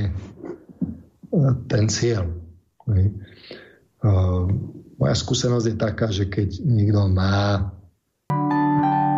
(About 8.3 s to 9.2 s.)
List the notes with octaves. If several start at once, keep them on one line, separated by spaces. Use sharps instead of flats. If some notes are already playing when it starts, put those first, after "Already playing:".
Already playing: D3 F#3 B5
B3 A5
D3 G5
A5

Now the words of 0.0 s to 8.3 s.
e, ten cieľ. E, moja skúsenosť je taká, že keď niekto má